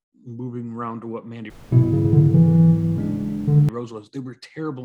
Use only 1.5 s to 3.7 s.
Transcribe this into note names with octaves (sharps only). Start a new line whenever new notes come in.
G#2 B2 F#3 B3 E4
C#3
C#3
D3
E3
C#3 G#3 D4
D3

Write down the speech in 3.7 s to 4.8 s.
Rose was, they were terrible